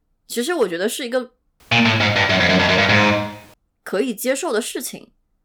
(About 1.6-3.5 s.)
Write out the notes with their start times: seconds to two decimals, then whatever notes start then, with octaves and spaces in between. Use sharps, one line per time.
1.72 A#2
1.86 A2
2.01 G#2
2.16 G2
2.30 F#2
2.40 F2
2.49 F#2
2.60 F2
2.69 F#2
2.78 G2
2.89 G#2